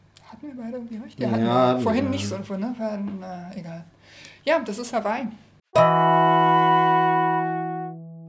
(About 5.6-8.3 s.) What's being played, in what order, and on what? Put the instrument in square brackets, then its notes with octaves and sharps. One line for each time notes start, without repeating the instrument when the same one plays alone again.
[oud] E3 D#5 [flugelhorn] F#4 [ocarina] B5